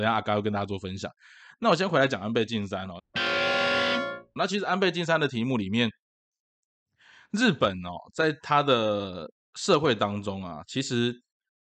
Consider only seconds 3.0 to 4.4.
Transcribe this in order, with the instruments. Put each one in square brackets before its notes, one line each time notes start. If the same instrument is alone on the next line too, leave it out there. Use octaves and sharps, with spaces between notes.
[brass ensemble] A#1 G#2 C#5 [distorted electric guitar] B3 G5 [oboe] F4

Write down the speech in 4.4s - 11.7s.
那其实安倍晋三的题目里面，日本哦，在他的社会当中啊，其实。